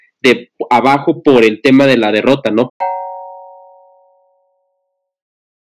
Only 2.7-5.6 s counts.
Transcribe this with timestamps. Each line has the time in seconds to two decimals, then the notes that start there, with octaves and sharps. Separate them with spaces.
2.80 C#5 F#5 G5 A#5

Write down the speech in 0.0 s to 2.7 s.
de abajo por el tema de la derrota, ¿no?